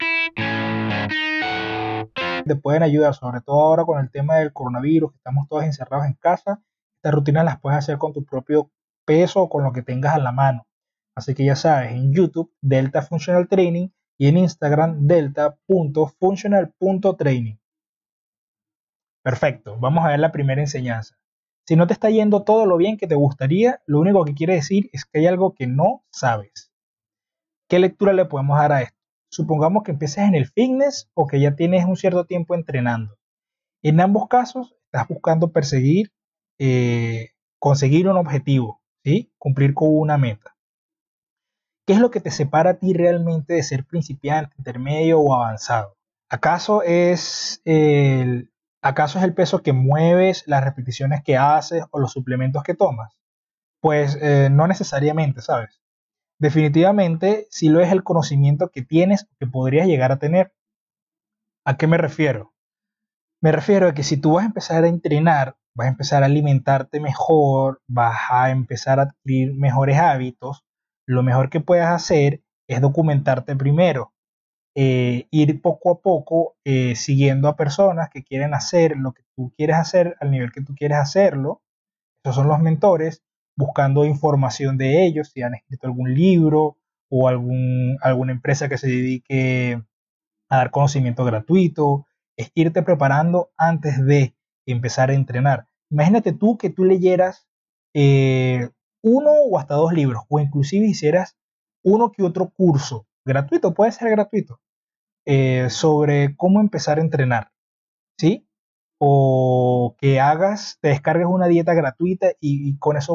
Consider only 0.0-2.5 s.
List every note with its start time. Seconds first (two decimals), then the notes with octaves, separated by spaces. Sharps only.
0.01 E4
0.38 A2 C#4
0.90 G#2 C#4
1.11 D#4
1.42 A2 F#5
2.18 C4 F4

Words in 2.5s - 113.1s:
te pueden ayudar, sobre todo ahora con el tema del coronavirus, que estamos todos encerrados en casa estas rutinas las puedes hacer con tu propio peso o con lo que tengas a la mano. Así que ya sabes, en YouTube, Delta Functional Training y en Instagram, delta.functional.training. Perfecto, vamos a ver la primera enseñanza. Si no te está yendo todo lo bien que te gustaría, lo único que quiere decir es que hay algo que no sabes. ¿Qué lectura le podemos dar a esto? Supongamos que empieces en el fitness o que ya tienes un cierto tiempo entrenando. En ambos casos, estás buscando perseguir eh, conseguir un objetivo, ¿sí? cumplir con una meta. ¿Qué es lo que te separa a ti realmente de ser principiante, intermedio o avanzado? ¿Acaso es el, ¿Acaso es el peso que mueves, las repeticiones que haces o los suplementos que tomas? Pues eh, no necesariamente, ¿sabes? Definitivamente si lo es el conocimiento que tienes o que podrías llegar a tener. ¿A qué me refiero? Me refiero a que si tú vas a empezar a entrenar vas a empezar a alimentarte mejor, vas a empezar a adquirir mejores hábitos, lo mejor que puedas hacer es documentarte primero, eh, ir poco a poco eh, siguiendo a personas que quieren hacer lo que tú quieres hacer al nivel que tú quieres hacerlo. Esos son los mentores, buscando información de ellos, si han escrito algún libro o algún, alguna empresa que se dedique a dar conocimiento gratuito, es irte preparando antes de empezar a entrenar. Imagínate tú que tú leyeras eh, uno o hasta dos libros, o inclusive hicieras uno que otro curso gratuito, puede ser gratuito, eh, sobre cómo empezar a entrenar, ¿sí? O que hagas, te descargues una dieta gratuita y, y con eso